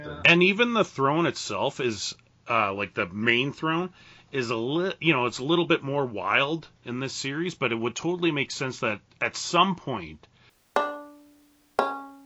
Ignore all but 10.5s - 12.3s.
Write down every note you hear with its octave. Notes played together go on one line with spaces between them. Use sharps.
D4
C#4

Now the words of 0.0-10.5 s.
Yeah. and even the throne itself is uh, like the main throne is a li- you know it's a little bit more wild in this series, but it would totally make sense that at some point